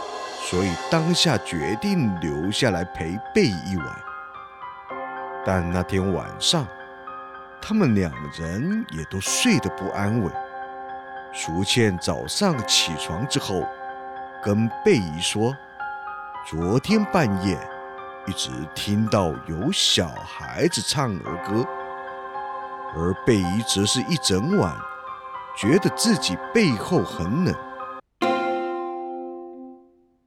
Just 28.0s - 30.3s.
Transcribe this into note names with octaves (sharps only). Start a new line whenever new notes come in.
C4 F4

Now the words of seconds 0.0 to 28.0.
所以当下决定留下来陪贝姨一晚。但那天晚上，他们两人也都睡得不安稳。淑倩早上起床之后，跟贝姨说，昨天半夜一直听到有小孩子唱儿歌，而贝姨则是一整晚觉得自己背后很冷，